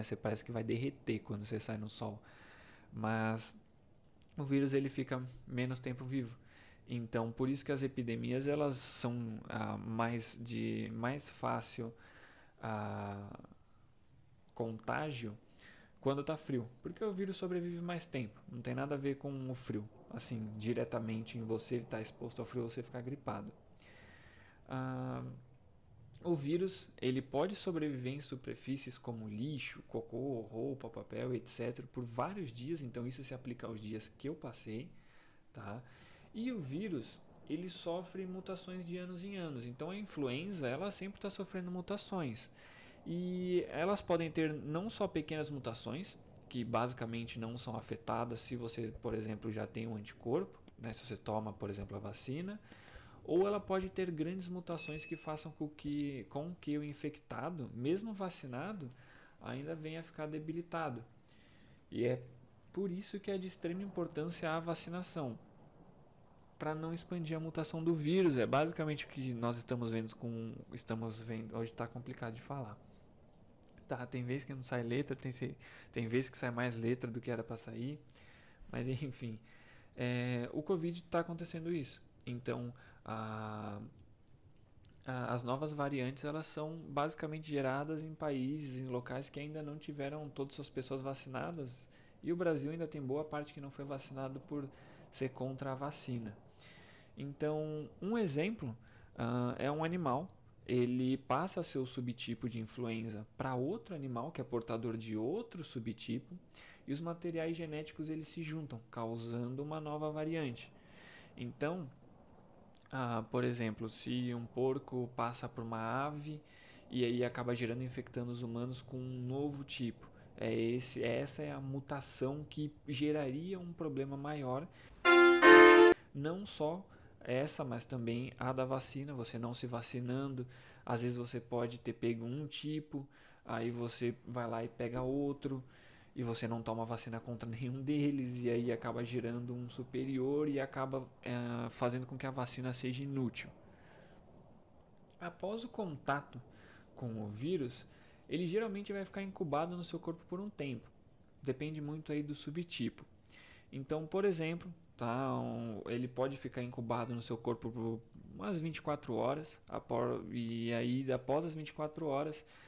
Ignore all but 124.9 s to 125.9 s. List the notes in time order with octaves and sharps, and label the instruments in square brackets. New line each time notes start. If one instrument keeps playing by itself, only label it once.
[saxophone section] C4 F4
[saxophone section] F3 C4 D#4 [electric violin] F4 A4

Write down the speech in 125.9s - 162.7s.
não só essa, mas também a da vacina, você não se vacinando, às vezes você pode ter pego um tipo, aí você vai lá e pega outro, e você não toma vacina contra nenhum deles, e aí acaba gerando um superior e acaba é, fazendo com que a vacina seja inútil. Após o contato com o vírus, ele geralmente vai ficar incubado no seu corpo por um tempo. Depende muito aí do subtipo. Então, por exemplo, tá, um, ele pode ficar incubado no seu corpo por umas 24 horas, e aí após as 24 horas